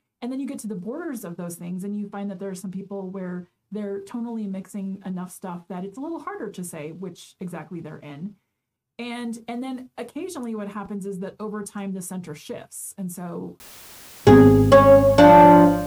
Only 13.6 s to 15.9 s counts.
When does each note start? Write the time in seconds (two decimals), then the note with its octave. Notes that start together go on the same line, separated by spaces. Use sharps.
14.27 G#1 B3 C4 G#4
14.72 C#4
15.18 F3 D4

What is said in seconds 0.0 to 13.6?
And then you get to the borders of those things, and you find that there are some people where they're tonally mixing enough stuff that it's a little harder to say which exactly they're in. And and then occasionally what happens is that over time the center shifts, and so